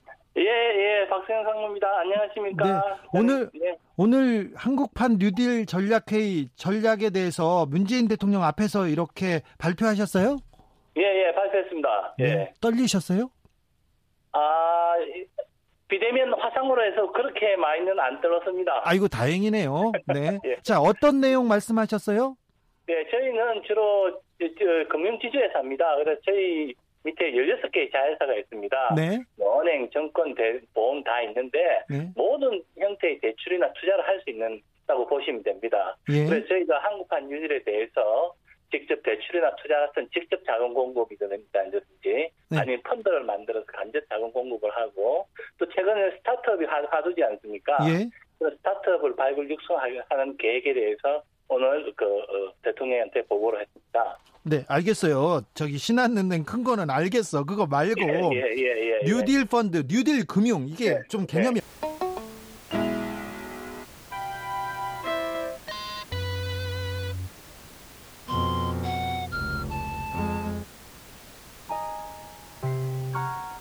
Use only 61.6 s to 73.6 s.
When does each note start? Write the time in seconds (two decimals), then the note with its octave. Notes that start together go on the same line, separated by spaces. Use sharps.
61.83 D#4
62.01 F#4
62.17 A3
62.71 B1 G#3 E4 F7
64.12 B2 F5 G5 B5
65.04 E4 C5 D5 E5
65.68 D#5 C6
66.12 F#2 B4
68.28 F2 B2 C6
68.85 F#5
69.32 F1 C#2 F6
69.70 A5
70.12 F2 G#3
71.69 D#5 G#5 A#5
72.62 C3 B6 C7
73.13 F#5 A#5 C#6 F6 F#6 G#6